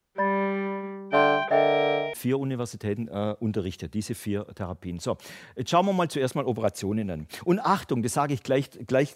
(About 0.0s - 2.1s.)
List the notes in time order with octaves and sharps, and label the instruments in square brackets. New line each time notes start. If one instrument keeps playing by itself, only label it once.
[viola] G3 [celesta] D5 B5 A6
[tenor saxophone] D3 [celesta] E5 C6 [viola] G5
[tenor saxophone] D3 [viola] A#4 [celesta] D#5 E5 G5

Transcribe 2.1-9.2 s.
vier Universitäten äh, unterrichtet, diese vier Therapien. So, jetzt schauen wir mal zuerst mal Operationen an. Und Achtung, das sage ich gleich, gleich